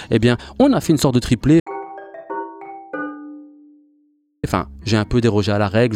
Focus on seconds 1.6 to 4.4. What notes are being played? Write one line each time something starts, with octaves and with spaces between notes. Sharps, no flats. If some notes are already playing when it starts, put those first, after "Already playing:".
E4 G4 C5 G5
G5
D5
E5
E4 G4 C5
G5
D4 A4 C5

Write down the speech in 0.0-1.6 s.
Eh bien, on a fait une sorte de triplé.